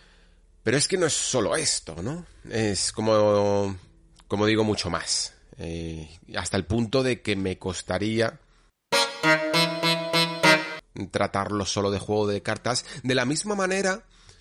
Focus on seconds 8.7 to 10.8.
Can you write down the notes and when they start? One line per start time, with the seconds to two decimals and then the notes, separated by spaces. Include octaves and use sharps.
8.92 A#3 C#4
9.23 D#3
9.54 E3
9.83 E3
10.13 E3
10.43 D#3 F#3